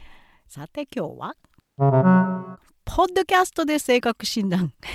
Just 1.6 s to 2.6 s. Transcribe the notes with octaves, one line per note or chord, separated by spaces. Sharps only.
C#3
C3
F#3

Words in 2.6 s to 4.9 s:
ポッドキャストで性格診断。